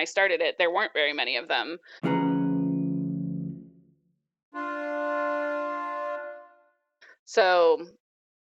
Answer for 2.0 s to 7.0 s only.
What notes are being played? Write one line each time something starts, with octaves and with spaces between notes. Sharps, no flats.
D2 F3 C#4 G#4 B4 A#5
D4 F4